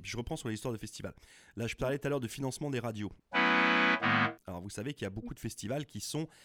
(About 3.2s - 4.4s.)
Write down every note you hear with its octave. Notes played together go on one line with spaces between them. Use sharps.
F#3 A3 B3 C#4 E4 B4
A2 D#3 G#3 A#3 B3